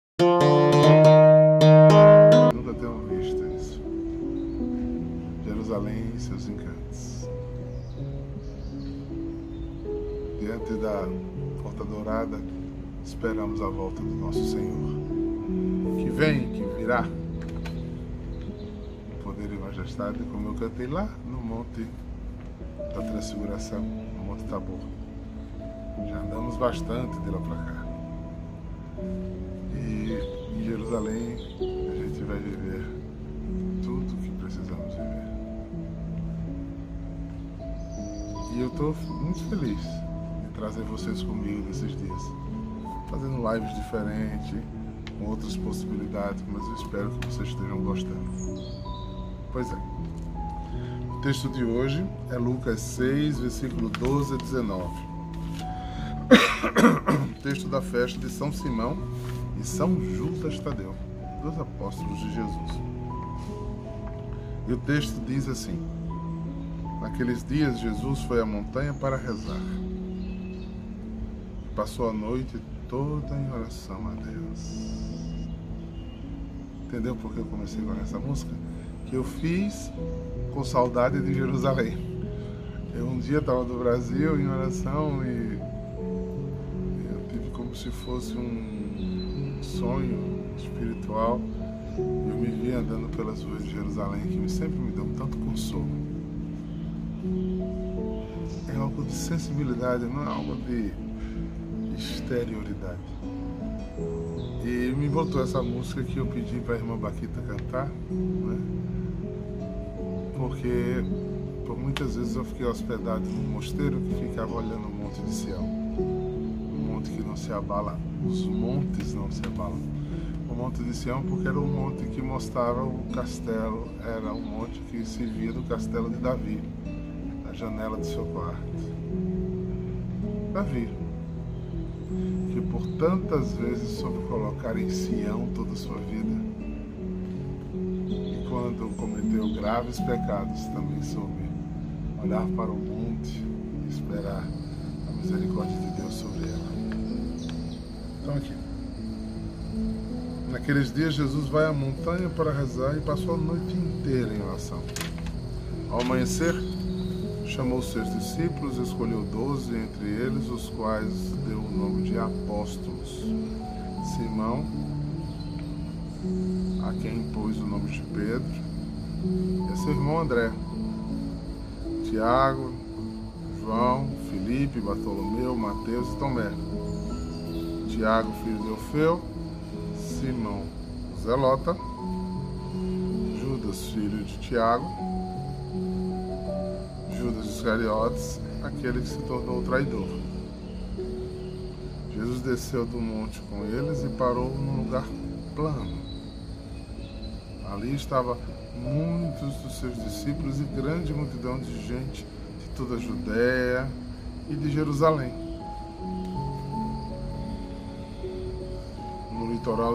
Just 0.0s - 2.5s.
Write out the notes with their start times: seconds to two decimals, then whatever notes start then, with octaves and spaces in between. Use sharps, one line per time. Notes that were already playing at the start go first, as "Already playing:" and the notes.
0.19 F3
0.41 D3
0.72 D3
0.83 D#3
1.05 D#3
1.61 D#3
1.90 G#3
2.32 B3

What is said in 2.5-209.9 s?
nunca tenham visto. Jerusalém e seus encantos. Diante da porta dourada, esperamos a volta do nosso Senhor. que vem, que virá. Poder e majestade, como eu cantei lá no Monte da Transfiguração, no Monte Tabor. Já andamos bastante de lá para cá. E em Jerusalém a gente vai viver E eu estou muito feliz de trazer vocês comigo nesses dias. Fazendo lives diferentes, com outras possibilidades, mas eu espero que vocês estejam gostando. Pois é. O texto de hoje é Lucas 6, versículo 12 a 19. texto da festa de São Simão e São Judas Tadeu, dois apóstolos de Jesus. E o texto diz assim: Naqueles dias, Jesus foi à montanha para rezar. Passou a noite toda em oração a Deus. Entendeu por que eu comecei com essa música? Que eu fiz com saudade de Jerusalém. Eu um dia estava no Brasil em oração e eu tive como se fosse um sonho espiritual. Eu me vi andando pelas ruas de Jerusalém, que sempre me deu tanto consolo é algo de sensibilidade, não é algo de exterioridade. E me voltou essa música que eu pedi para a irmã Baquita cantar, né? porque por muitas vezes eu fiquei hospedado num mosteiro que ficava olhando o Monte de Sião. Um monte que não se abala, os montes não se abalam. O Monte de Sião porque era um monte que mostrava o castelo, era um monte que se via do castelo de Davi janela do seu quarto. Davi, que por tantas vezes soube colocar em Sião toda a sua vida, e quando cometeu graves pecados, também soube olhar para o monte e esperar a misericórdia de Deus sobre ela. Então, aqui. Naqueles dias, Jesus vai à montanha para rezar e passou a noite inteira em oração. Ao amanhecer, chamou seus discípulos, escolheu doze entre eles, os quais deu o nome de apóstolos. Simão, a quem pôs o nome de Pedro, e seu irmão André, Tiago, João, Felipe, Bartolomeu, Mateus e Tomé, Tiago, filho de Ofeu, Simão, Zelota, Judas, filho de Tiago, Iscariotes, aquele que se tornou traidor. Jesus desceu do monte com eles e parou num lugar plano. Ali estava muitos dos seus discípulos e grande multidão de gente de toda a Judéia e de Jerusalém. No litoral